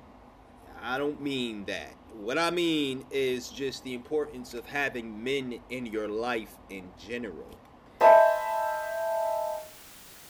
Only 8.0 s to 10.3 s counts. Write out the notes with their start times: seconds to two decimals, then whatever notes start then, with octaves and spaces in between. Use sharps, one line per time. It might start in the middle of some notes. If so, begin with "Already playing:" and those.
8.01 C5 D#5 E5 G#5 A5 B5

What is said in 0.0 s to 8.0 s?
I don't mean that. What I mean is just the importance of having men in your life in general.